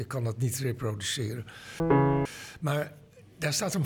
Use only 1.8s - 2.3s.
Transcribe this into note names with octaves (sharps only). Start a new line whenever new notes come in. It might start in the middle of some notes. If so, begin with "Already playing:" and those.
Already playing: E3
C#3